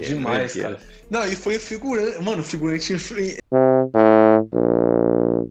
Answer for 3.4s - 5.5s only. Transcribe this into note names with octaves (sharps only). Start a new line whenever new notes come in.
C3
A2
A#1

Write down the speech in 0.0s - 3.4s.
Demais, meu cara. Não, e foi figurante. Mano, figurante influ...